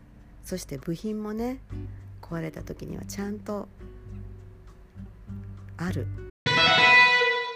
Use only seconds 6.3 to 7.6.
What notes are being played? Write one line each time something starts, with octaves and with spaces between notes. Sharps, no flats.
B4
E5
F#5
B4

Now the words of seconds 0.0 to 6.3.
そして部品もね壊れた時にはちゃんとある